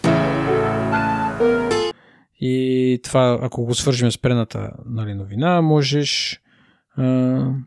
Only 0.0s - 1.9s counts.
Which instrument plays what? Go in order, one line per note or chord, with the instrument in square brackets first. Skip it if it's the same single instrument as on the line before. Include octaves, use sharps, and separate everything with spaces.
[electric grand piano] A1 C#3 E5 [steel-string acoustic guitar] A2 C#4 [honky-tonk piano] E3
[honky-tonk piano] F#4 [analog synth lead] A4
[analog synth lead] A5 [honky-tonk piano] F6 F#6 D#7
[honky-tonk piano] B3 [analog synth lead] A#4
[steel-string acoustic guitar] F4 G#4 [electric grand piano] A4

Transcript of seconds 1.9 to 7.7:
И това, ако го свържим с прената нали, новина, можеш а,